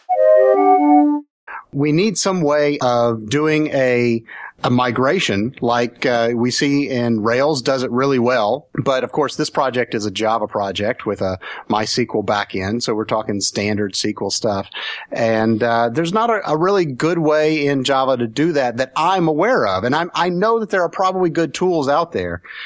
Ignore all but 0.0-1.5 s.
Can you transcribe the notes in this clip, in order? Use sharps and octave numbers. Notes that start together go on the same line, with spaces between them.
F#5
C5 D#5
G4
D4 F#5
D4